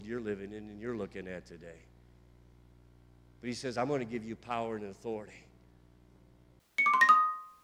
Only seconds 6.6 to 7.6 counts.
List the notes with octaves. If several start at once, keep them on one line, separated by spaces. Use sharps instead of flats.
C#7
D6
C6
A#6
D#6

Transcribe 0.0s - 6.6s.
you're living in and you're looking at today. But he says, I'm going to give you power and authority.